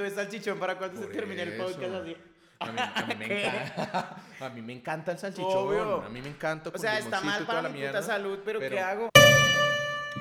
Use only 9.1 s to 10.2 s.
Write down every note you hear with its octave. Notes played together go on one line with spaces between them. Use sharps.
D5